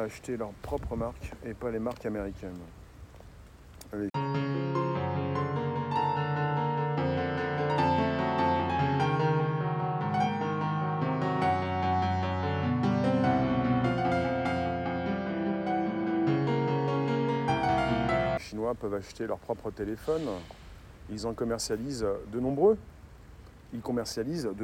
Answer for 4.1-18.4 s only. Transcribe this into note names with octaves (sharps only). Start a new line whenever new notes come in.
C#3 A#5
C#3
F3
F3 C6
F#2
C#3
D3 C6
A#3
A#3
A5
D3 A#5
D3
D3
A#3
D3
F2
D3
D3
D3
A#5
F2 A5
A3
F#3
F2 A5
F2
G#5
C#3
D#3 G5
D#3
D#3
F#3
F#3
G#2
F#5
A#3 G5
D#3
D#3
F#3
C3
F#3
F#2 F#5
F#2
F#2
F#2
F#2
D3
B2
G3
C4
C2 F#5
B2
B2
F3 F5
F#5
F2
F5
F2
F2 F5
F2
F2
G3
E3
G3
E3 F#5
A2
E3
C#3
A#3
C#3
C#4
A#3
A#3
C2 G5
F#5
C2
F5
A#2
F3 E5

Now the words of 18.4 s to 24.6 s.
Chinois peuvent acheter leur propre téléphone, ils en commercialisent de nombreux. Ils commercialisent de